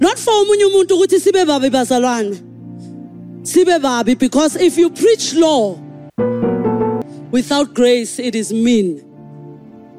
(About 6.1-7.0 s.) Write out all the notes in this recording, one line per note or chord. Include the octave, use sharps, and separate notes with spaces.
A#2 B4
F#3 B3 A#4
A#2 A4
A4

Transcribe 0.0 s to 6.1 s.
Not for omunye umuntu ukuthi sibe babi bazalwane. Sibe babi because if you preach law